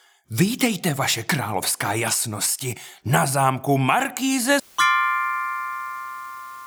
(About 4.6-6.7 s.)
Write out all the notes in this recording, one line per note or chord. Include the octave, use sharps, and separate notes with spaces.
C6 D6 F6 A6 C7 D7